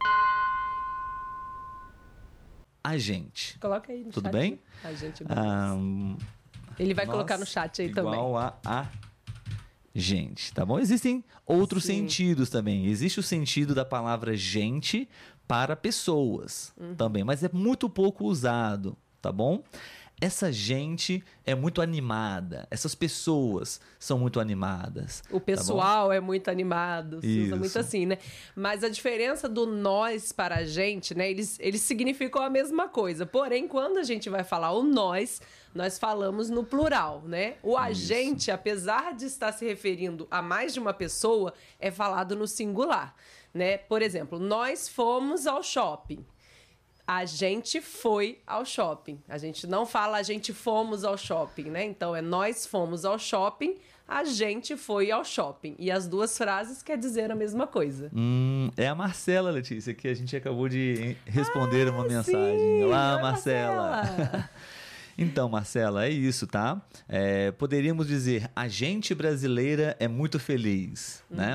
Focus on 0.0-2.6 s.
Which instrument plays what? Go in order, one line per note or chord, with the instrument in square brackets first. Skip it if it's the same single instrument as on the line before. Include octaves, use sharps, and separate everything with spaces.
[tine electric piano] C6 F#6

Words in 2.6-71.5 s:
agente. Coloca aí no Tudo chat. bem? A gente... Ah, Ele vai colocar no chat aí também. igual a a gente, tá bom? Existem outros Sim. sentidos também. Existe o sentido da palavra gente para pessoas Uhum. também, mas é muito pouco usado, tá bom? Essa gente é muito animada. Essas pessoas são muito animadas. O tá bom? pessoal é muito animado, se usa Isso. muito assim, né? Mas a diferença do nós para a gente, né? Eles, eles significam a mesma coisa. Porém, quando a gente vai falar o nós, nós falamos no plural, né? O agente, apesar de estar se referindo a mais de uma pessoa, é falado no singular, né? Por exemplo, nós fomos ao shopping. A gente foi ao shopping. A gente não fala a gente fomos ao shopping, né? Então é nós fomos ao shopping, a gente foi ao shopping. E as duas frases quer dizer a mesma coisa. Hum, é a Marcela, Letícia, que a gente acabou de responder uma mensagem. Ah, Sim, Olá, Marcela. Marcela. então, Marcela, é isso, tá? É, poderíamos dizer, a gente brasileira é muito feliz, né?